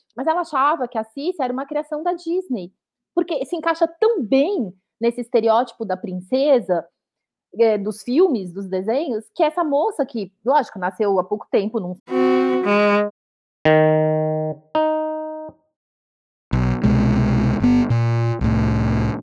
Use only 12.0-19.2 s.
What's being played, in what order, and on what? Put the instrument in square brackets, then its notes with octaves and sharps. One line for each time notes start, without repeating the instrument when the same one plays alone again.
[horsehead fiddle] C4 F#4
G#3
[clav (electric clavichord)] D#3
D#4
[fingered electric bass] B1
C2 B2 G#3
G1 B3
A#2
C2 A2